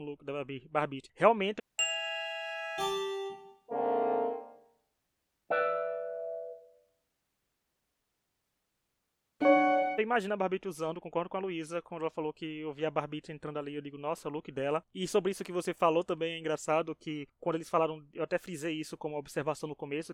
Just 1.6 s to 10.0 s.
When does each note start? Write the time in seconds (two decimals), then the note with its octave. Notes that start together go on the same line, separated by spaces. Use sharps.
1.79 E5 G#5 F7
2.78 G4 A5
3.71 G#2 D3 A3 A#3 C4
5.50 B4 D5 E5
9.41 D4 C#5 F#5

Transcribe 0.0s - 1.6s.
o look da Barbite. Realmente,